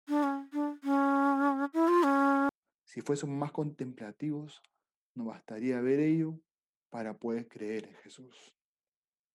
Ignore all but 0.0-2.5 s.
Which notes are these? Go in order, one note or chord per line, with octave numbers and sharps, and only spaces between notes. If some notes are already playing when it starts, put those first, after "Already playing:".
D4
C#4
D4
C#4
E4
F4
C#4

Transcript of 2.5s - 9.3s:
Si fuésemos más contemplativos, nos bastaría ver ello para poder creer en Jesús.